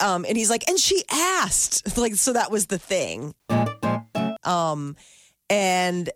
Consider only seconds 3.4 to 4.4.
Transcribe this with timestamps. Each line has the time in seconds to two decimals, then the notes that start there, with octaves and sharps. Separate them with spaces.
3.49 A#2 F3 G#3 D5
3.66 D5
3.83 A#2 F3 G#3 C5
4.15 C#3 F#3 A3 E5